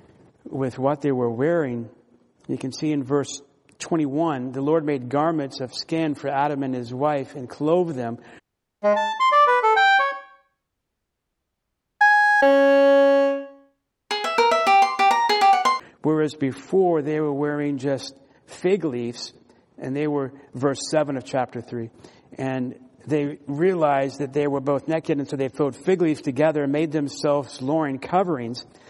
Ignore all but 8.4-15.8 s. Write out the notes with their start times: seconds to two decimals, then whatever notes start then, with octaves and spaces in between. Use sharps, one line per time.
8.83 G#3
8.96 A5
9.20 C6
9.32 D5
9.47 B4
9.63 A4
9.76 G5
9.99 C#5
12.01 G#5
12.42 C#4
14.11 G#4
14.24 E5
14.38 A#4
14.51 E5
14.67 G4
14.82 C6
14.99 G4
15.11 A#5
15.29 G#4
15.41 G4
15.53 F#5
15.65 C6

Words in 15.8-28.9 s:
whereas before they were wearing just fig leaves, and they were, verse 7 of chapter 3. And they realized that they were both naked, and so they filled fig leaves together and made themselves loin coverings.